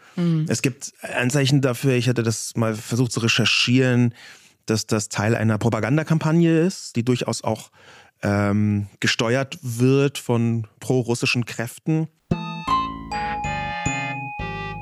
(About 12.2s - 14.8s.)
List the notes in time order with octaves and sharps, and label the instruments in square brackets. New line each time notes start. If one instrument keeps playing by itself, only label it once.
[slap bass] E3 G#3 A3 [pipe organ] A5 D#6
[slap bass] A1 D2 C#4 [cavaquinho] B5 C6
[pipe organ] D3 E3 G#3 [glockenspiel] G#5
[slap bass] G1 D2 [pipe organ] F3 D5 F5 [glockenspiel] D#7
[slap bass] C3 D#3 C#4 [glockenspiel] D#7
[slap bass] G#1 F3 [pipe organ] G4